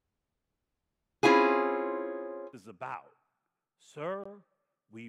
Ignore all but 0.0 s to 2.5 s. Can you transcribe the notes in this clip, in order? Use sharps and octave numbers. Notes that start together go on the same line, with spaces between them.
C4 C#4 E4 F4 G#4